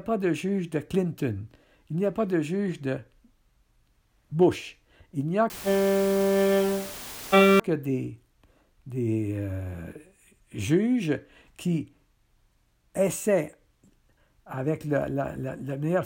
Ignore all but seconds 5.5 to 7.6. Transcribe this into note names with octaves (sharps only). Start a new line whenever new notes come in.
G3
G3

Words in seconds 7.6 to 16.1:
que des, euh, juges qui essaient, avec la, meilleure